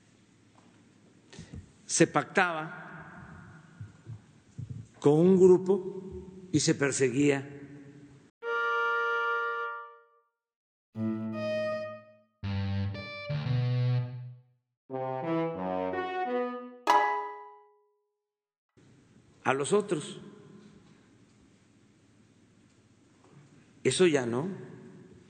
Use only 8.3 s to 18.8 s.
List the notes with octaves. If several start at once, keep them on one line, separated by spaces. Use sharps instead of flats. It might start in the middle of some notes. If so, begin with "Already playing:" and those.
A#4 D5
A2
D#5
G2
D5
D2
B2
C3
E3
F#2
F#4
B3
G#4 B5